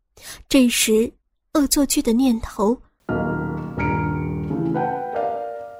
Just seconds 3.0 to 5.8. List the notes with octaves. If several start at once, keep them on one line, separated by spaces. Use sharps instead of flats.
D#1 B1 A#3 F6
D#1 G2 A#5 F6 C#7 D7
C#3 E3 A3
B4 F#5 G5 A5
A#4 D5 F5